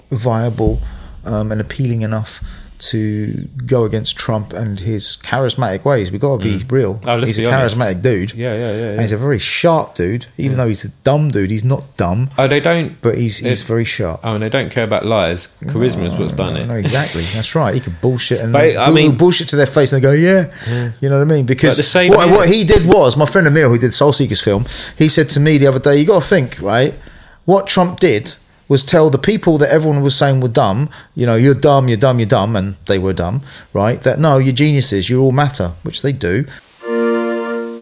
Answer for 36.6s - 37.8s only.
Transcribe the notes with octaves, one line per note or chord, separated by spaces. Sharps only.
A#3 F4 A#4 D5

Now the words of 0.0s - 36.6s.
viable um, and appealing enough to go against Trump and his charismatic ways. We've got to be mm. real. Oh, he's be a honest. charismatic dude. yeah, yeah, yeah. And he's a very sharp dude. Even mm. though he's a dumb dude, he's not dumb, Oh, they don't. but he's he's very sharp. Oh, and they don't care about lies. Charisma is what's done No, it. no, exactly. That's right. He could bullshit and But, I mean- bullshit to their face, and they go, "Yeah," you know what I mean? Because But the same what, is- what he did was my friend Emil, who did Soul Seekers film, he said to me the other day, "You got to think, right? What Trump did was tell the people that everyone was saying were dumb, you know, you're dumb, you're dumb, you're dumb, and they were dumb, right? That no, you're geniuses, you all matter, which they do,